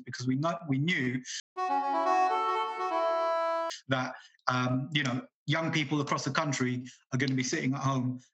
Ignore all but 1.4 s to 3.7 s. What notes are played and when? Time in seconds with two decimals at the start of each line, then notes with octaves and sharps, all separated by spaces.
1.57 F#4
1.69 C#4
1.82 C#4
1.93 E4
2.05 F#4
2.30 A4
2.48 F#4
2.54 A4
2.67 A4
2.79 F#4
2.90 E4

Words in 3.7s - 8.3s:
that um, you know young people across the country are going to be sitting at home.